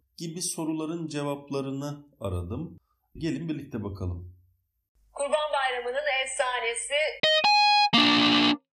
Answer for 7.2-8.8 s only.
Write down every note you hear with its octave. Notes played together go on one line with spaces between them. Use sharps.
D#5
G#5
A#3 D4